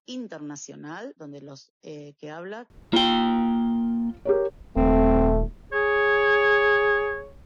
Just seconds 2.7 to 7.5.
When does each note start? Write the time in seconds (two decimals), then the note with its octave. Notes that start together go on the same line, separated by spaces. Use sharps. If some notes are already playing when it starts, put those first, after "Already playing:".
2.93 A#3 F4 G5
4.25 G4 A#4 C#5
4.76 D#1 A3 C4
5.73 G#4 C#5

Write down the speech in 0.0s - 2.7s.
internacional, donde los eh, que habla